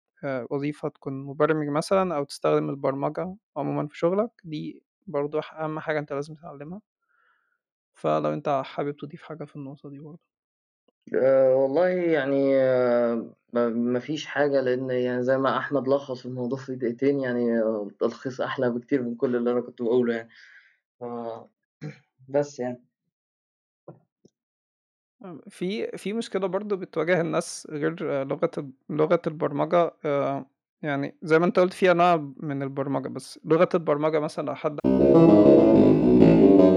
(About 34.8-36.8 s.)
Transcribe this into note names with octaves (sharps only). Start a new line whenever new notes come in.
C2
C#2
E3
G#2
C#2
A2
G#1
B1
A1
G2
F#2